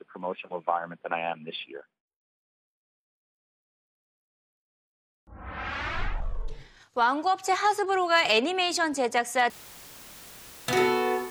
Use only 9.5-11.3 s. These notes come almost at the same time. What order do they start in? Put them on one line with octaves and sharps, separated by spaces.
B3 F#4 A4